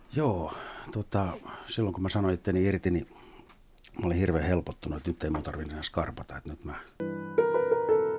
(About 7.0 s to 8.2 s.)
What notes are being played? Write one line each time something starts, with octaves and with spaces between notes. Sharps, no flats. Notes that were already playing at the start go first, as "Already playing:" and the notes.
Already playing: G2 E3 B4
A#4
B4
A#4
A4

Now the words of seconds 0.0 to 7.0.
Joo, tota, silloin kun mä sanoin itteni irti, niin mä olin hirveän helpottunut, että nyt ei mun tarvitse enää skarpata, että nyt mä